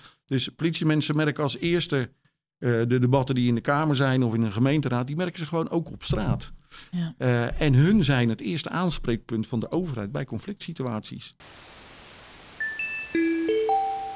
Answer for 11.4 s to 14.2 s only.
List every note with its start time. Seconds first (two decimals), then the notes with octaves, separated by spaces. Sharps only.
12.60 A6
12.79 E7
13.15 E4
13.49 A4
13.69 G5